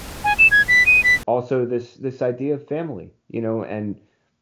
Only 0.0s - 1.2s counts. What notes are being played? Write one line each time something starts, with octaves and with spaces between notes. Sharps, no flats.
G#5
E7
G#6
B6
D#7
B6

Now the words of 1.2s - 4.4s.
also this this idea of family, you know, and